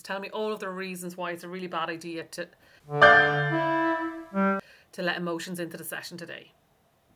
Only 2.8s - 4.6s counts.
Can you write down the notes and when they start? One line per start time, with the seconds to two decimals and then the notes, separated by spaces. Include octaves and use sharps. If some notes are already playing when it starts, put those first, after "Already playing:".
2.87 D3
3.02 D5 F5 G6
3.52 E4
4.34 G3